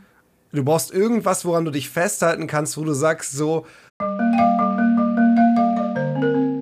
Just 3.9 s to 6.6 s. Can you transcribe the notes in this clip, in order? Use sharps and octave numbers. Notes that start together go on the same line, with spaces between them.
G3
A#3
G5
G3 F5
G3
A#3
G3
A#3
A#3 F5
G3 F5
G3 D5
D3 C5
C4
A#4
C4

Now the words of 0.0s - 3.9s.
Du brauchst irgendwas, woran du dich festhalten kannst, wo du sagst, so,